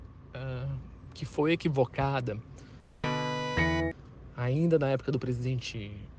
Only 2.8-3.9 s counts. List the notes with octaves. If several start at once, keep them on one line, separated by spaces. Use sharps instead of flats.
B2 D3 B4
E2 D3 E3 A#6 C#7